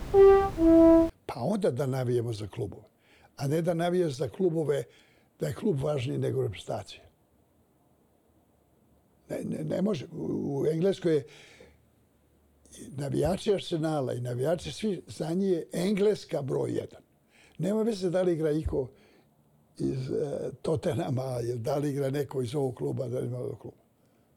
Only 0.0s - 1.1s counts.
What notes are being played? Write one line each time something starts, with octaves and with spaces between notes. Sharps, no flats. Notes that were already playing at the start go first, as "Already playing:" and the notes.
G4
E4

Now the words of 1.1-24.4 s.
pa onda da navijamo za klubove. A ne da navijaš za klubove, da je klub važniji nego reprezentacija. Ne, ne, ne može. U Engleskoj je navijači Arsenala i navijači svi za njih Engleska broj jedan. Nema veze da li igra iko iz e, Tottenhama, da li igra neko iz ovog kluba, da li ima ovog kluba.